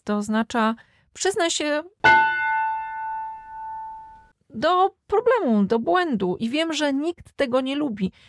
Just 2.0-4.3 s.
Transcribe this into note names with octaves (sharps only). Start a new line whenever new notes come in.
A5 F#6 C7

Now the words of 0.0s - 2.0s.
To oznacza przyznaj się